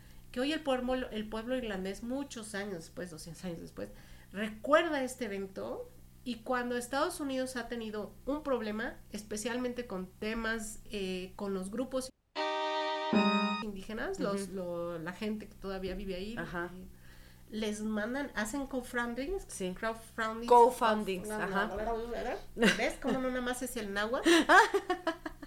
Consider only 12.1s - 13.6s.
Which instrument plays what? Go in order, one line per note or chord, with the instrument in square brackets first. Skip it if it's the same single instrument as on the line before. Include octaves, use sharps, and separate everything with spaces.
[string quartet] D#4 G4
[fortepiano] G3 G#3 [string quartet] A#5 D#6